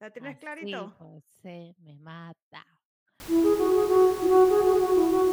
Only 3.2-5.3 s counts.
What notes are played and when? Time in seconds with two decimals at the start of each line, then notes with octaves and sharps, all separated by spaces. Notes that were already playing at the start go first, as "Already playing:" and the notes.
3.28 E4
3.43 G#4
3.59 F#4
3.75 G#4
3.89 F#4
4.22 E4
4.27 F#4
4.50 G#4
4.65 F#4
4.74 G#4
4.80 F#4
4.95 E4
5.10 F#4